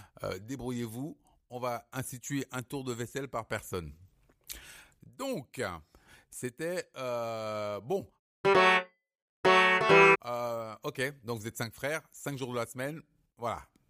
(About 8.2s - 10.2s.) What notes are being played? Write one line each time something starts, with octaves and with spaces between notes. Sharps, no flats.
G3
F#3 A3
F#3 A3
A3
E3 G3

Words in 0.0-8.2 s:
débrouillez-vous. On va instituer un tour de vaisselle par personne. Donc, c'était euh, bon.